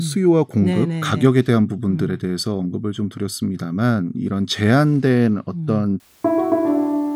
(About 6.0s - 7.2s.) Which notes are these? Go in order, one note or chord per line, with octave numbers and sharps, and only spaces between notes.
E4
F#4
E4
D4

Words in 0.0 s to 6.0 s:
수요와 공급, 네네네. 가격에 대한 부분들에 음. 대해서 언급을 좀 드렸습니다만 이런 제한된 어떤 음.